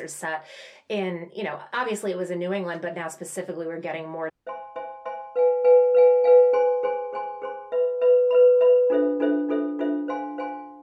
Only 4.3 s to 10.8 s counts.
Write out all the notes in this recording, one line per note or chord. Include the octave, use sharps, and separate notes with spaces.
C5 E5 G#5 C6
C5 E5 G#5 C6
C5 E5 G#5 C6
B4 F5 G#5
B4 F5 G#5
B4 F5 G#5
B4 F5 G#5
G#4 C5 G#5 C6
G#4 C5 G#5 C6
G#4 C5 G#5 C6
G#4 C5 G#5 C6
B4 E5 B5
B4 E5 B5
B4 E5 B5
B4 E5 B5
D4 F4 A4 C5 E5
D4 F4 A4 C5 E5
D4 F4 A4 C5 E5
D4 F4 A4 C5 E5
C5 F5 G#5 C6
C5 F5 G#5 C6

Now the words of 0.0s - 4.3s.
are set in, you know, obviously it was in New England, but now specifically we're getting more